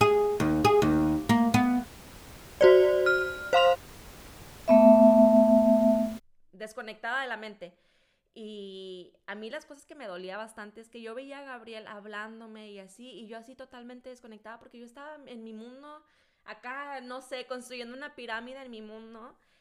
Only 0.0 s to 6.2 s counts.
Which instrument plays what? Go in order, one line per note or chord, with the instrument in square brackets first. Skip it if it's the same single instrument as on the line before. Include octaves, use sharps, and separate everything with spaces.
[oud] G#4
D#2
G#4
D#2
A#3
B3
[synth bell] F#4 C5 D5
F6
C5 F5 C6 F7
[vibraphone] A3 B3 E5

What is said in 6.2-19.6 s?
desconectada de la mente. Y a mí las cosas que me dolía bastante es que yo veía a Gabriel hablándome y así, y yo así totalmente desconectada porque yo estaba en mi mundo, acá, no sé, construyendo una pirámide en mi mundo.